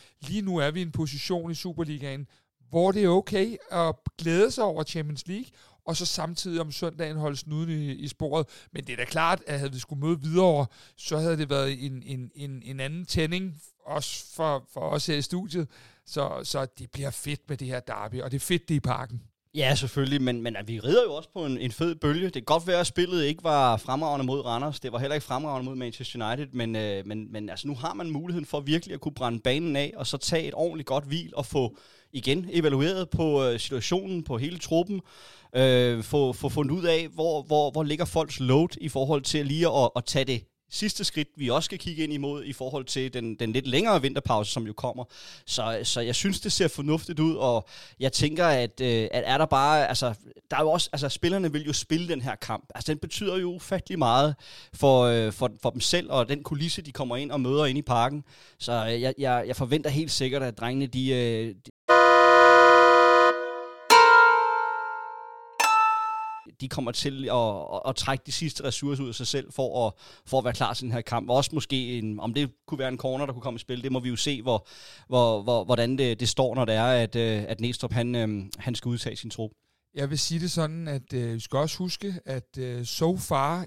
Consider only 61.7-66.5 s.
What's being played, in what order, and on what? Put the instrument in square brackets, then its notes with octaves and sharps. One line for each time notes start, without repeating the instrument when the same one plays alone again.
[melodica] F4 B4 D#5
[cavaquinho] A4 A#4 C5 [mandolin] B5 F6
[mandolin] A5 E6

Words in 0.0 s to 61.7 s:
Lige nu er vi i en position i Superligaen, hvor det er okay at glæde sig over Champions League, og så samtidig om søndagen holde snuden i, i sporet. Men det er da klart, at havde vi skulle møde videre, så havde det været en, en, en, en anden tænding, også for, for os her i studiet. Så, så det bliver fedt med det her derby, og det er fedt, det er i parken. Ja, selvfølgelig, men, men vi rider jo også på en, en fed bølge. Det kan godt være, at spillet ikke var fremragende mod Randers. Det var heller ikke fremragende mod Manchester United, men, øh, men, men altså, nu har man muligheden for virkelig at kunne brænde banen af, og så tage et ordentligt godt hvil og få igen evalueret på øh, situationen, på hele truppen, øh, få, få fundet ud af, hvor, hvor, hvor ligger folks load i forhold til lige at, at tage det sidste skridt, vi også skal kigge ind imod i forhold til den, den lidt længere vinterpause, som jo kommer. Så, så jeg synes, det ser fornuftigt ud, og jeg tænker, at, øh, at er der bare, altså, der er jo også, altså, spillerne vil jo spille den her kamp. Altså, den betyder jo ufattelig meget for, øh, for, for dem selv, og den kulisse, de kommer ind og møder ind i parken. Så øh, jeg, jeg, jeg forventer helt sikkert, at drengene, de, øh,